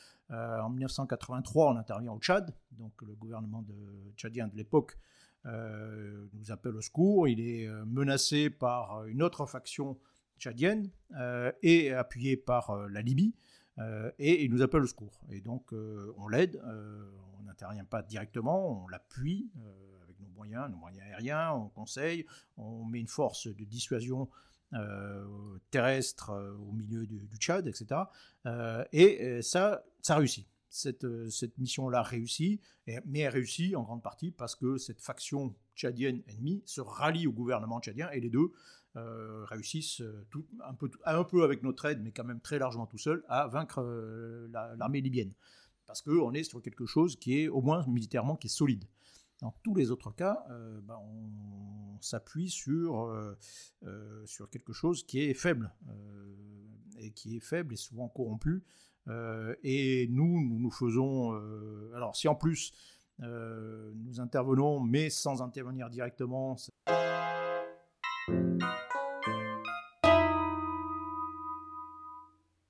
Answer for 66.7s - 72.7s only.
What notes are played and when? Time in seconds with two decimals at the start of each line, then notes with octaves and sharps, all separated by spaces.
66.87 E3 G#4 C5 E5 F5
68.04 B5 C6 E6 A#6
68.28 F2 A2 C3
68.60 B4 D#5 F#5 C6 F6 A#6
68.90 C#4 B4
69.23 A2 C5 D5 C6
69.65 F5 D#6
70.04 F2 D#4 E4 E5 B5 D#6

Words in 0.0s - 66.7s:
euh, en 1983, on intervient au Tchad, donc le gouvernement de, tchadien de l'époque euh, nous appelle au secours, il est menacé par une autre faction tchadienne euh, et appuyé par euh, la Libye. Euh, et il nous appelle au secours. Et donc, on l'aide, on n'intervient pas directement, on l'appuie avec nos moyens, nos moyens aériens, on conseille, on met une force de dissuasion terrestre au milieu du, Tchad, etc. Et ça, ça réussit. Cette, euh, cette mission-là réussit, et- mais elle réussit en grande partie parce que cette faction tchadienne ennemie se rallie au gouvernement tchadien et les deux euh, réussissent euh, un, peu, avec notre aide, mais quand même très largement tout seul, à vaincre la- l'armée libyenne. Parce qu'on est sur quelque chose qui est, au moins militairement, qui est solide. Dans tous les autres cas, ben, on, s'appuie sur, sur quelque chose qui est faible, et qui est faible et souvent corrompu. Euh, et nous, nous nous faisons... euh, alors si en plus euh, nous intervenons, mais sans intervenir directement,